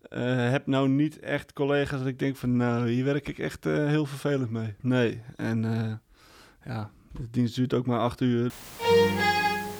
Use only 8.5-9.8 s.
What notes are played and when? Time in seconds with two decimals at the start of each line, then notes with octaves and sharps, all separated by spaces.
8.81 G2 F3 A#4
9.19 G#4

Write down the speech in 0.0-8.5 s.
Eh, heb nou niet echt collega's dat ik denk van... nou, hier werk ik echt eh, heel vervelend mee. Nee, en eh, ja, de dienst duurt ook maar acht uur.